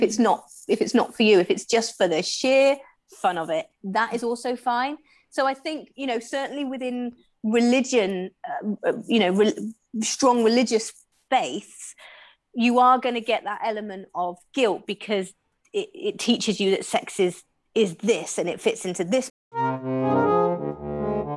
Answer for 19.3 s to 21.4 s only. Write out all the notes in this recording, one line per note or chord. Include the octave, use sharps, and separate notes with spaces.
C3 A#4
C3
G2 G#4
A#4
F3 G#4
D2
D2
G#3
D3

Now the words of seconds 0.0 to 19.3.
it's mm. not if it's not for you if it's just for the sheer fun of it. That is also fine. So I think, you know, certainly within religion, uh, you know, re- strong religious faiths, you are going to get that element of guilt because it, it, teaches you that sex is is this and it fits into this